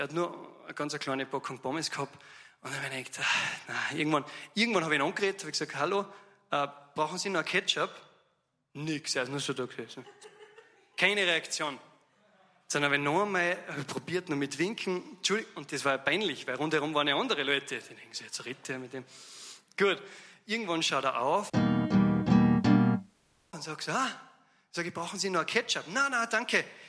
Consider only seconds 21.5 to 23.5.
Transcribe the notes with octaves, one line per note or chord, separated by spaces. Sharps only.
E2 B2 G3 A#3 D#4
E2 B2 G3 A#3
E2 B2 G3 A#3
B2 G3 A#3 D4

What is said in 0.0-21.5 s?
Er hat nur eine ganz kleine Packung Pommes gehabt. Und dann habe ich gedacht, ah, na, irgendwann, irgendwann habe ich ihn angeredet, habe gesagt, hallo, äh, brauchen Sie noch Ketchup? Nix, er ist nur so da gewesen. Keine Reaktion. Dann habe ich noch einmal probiert, noch mit Winken. Entschuldigung, und das war peinlich, weil rundherum waren ja andere Leute. Die denken sie, jetzt redet er mit dem. Gut. Irgendwann schaut er auf